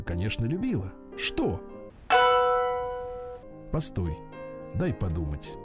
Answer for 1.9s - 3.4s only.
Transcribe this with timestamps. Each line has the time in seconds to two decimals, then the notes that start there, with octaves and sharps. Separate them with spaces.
2.10 B4 F#5 E6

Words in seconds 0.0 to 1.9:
Конечно, любила. Что?